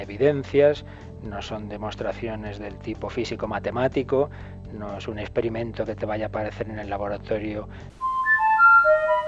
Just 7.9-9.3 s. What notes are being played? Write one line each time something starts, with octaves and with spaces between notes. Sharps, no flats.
C6
A6
A5
F6
D#5
B5